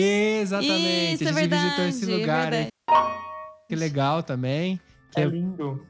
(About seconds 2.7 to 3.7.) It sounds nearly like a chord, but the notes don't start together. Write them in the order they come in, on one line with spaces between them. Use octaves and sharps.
A#5 D#5 C#6